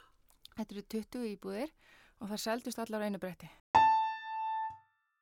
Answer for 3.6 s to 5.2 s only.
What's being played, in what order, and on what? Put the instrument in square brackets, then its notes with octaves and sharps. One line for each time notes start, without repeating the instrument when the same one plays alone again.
[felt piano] A5